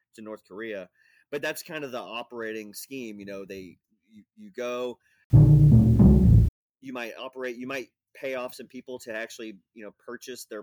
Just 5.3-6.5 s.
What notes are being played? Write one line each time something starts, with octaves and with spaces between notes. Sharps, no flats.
A#1 A#2 D3 D#3
D1 A#2 A3
C2 D3 F#3 G#3
D#1 A1 D2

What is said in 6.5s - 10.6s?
you might operate you might pay off some people to actually you know purchase their